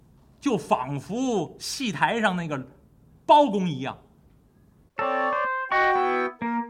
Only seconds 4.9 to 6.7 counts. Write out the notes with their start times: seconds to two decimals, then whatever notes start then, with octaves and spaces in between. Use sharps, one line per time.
4.99 C4 A4 C#5 D5
5.33 C5
5.72 F#4 D#5 F#5 G5 C#6
5.95 B3 E4
6.42 A#3 A#4